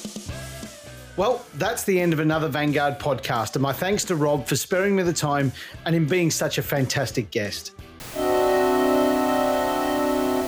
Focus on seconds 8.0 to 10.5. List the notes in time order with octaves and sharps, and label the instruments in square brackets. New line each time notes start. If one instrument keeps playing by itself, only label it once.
[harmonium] C4 D4 F#4 D#5 E5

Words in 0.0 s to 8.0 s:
Well, that's the end of another Vanguard podcast, and my thanks to Rob for sparing me the time and in being such a fantastic guest.